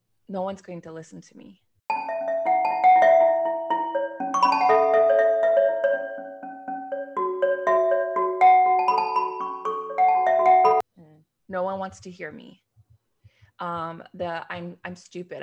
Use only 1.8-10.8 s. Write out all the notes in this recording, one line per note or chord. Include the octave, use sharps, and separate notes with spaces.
A5
C#4
E5
C#4
E5
E4 F#5
A5
E4
F#5
E4
E5
E4
E4
E4
C#5
C#4
C#6
C#4 B5
A5
F#5
A4 E5
A4 E5
C#5
A4 E5
B4 E5
C#5
E4
C#5
C#4
C#4
C#4
C#4
C#5
F#4
C#5
F#4 E5
C#5
F#4
F#4 F#5
F#4
A5
A4 B5
A5
F#4 B5
C#4 C#6
A4 C#6
C#5
F#5
A5
F#4
E5
F#4
F#5
A4 B5